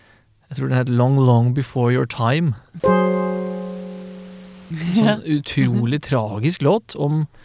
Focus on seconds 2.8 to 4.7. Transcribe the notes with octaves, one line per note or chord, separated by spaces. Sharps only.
F#3 G#4 C5